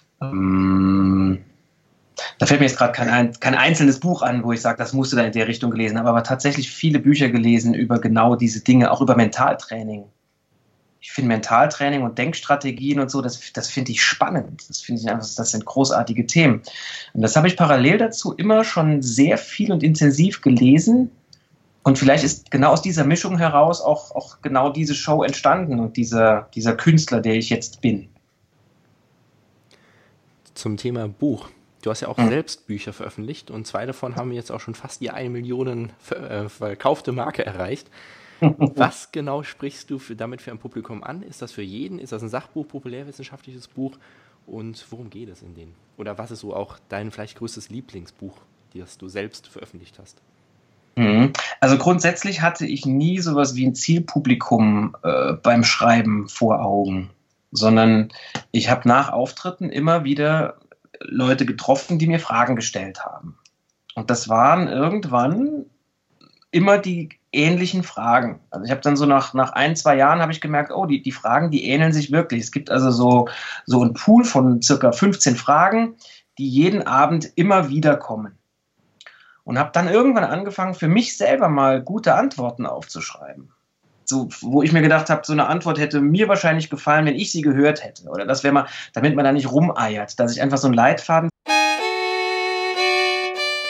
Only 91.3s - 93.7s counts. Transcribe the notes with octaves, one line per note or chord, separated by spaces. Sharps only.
D#4 G#5
F#4 A4
F#4 D5
D5